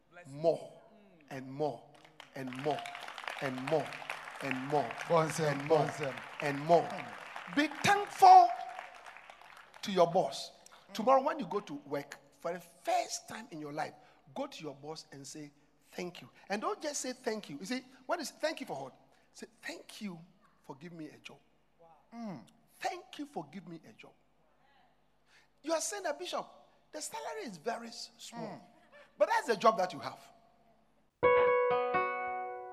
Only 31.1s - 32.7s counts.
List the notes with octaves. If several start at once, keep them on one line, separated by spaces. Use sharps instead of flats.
B4 C#5
C#5
B3
F#4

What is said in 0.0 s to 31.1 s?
more and more and more and more and more Bonsem, and more bonsem. and more. Be thankful to your boss. Tomorrow, when you go to work for the first time in your life, go to your boss and say thank you. And don't just say thank you. You see, what is thank you for what? Say thank you for giving me a job. Mm. Thank you for giving me a job. You are saying that, Bishop, the salary is very small. But that's the job that you have.